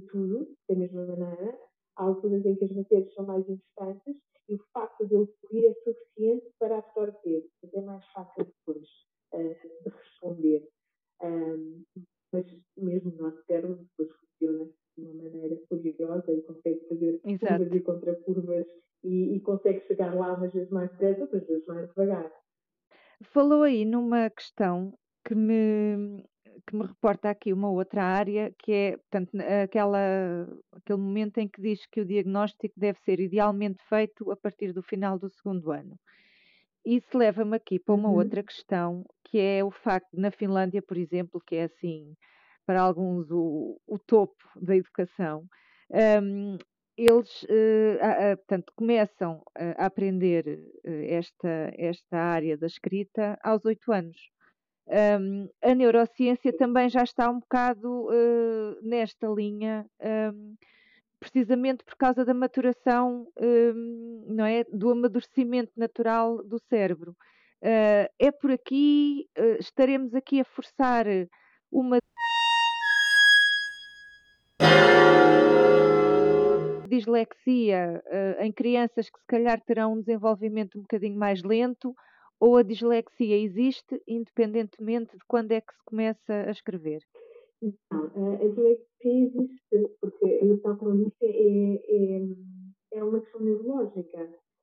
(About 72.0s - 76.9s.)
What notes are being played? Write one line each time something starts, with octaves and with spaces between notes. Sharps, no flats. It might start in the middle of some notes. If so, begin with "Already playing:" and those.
A#5
G#6
D#2 G#2 F4